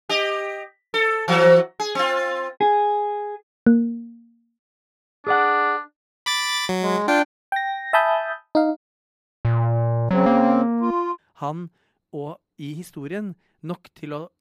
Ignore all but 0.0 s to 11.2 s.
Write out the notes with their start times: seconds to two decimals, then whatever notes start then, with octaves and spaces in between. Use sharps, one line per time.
0.09 G4 D#5
0.94 A4
1.28 E3 F#3 F#4
1.80 G#4
1.95 C4 F4
2.61 G#4
3.66 A#3
5.27 D4 G#4 D5 F#5
6.26 B5 D6 A6
6.69 F#3
6.83 G#3
7.08 D4 F4 G5
7.52 G5 A#6
7.93 E5 G#5 A5 B5 D#6 G6
8.55 D#4 F5
9.45 A#2
10.11 C#3 F#3 C4
10.26 A#3
10.80 F4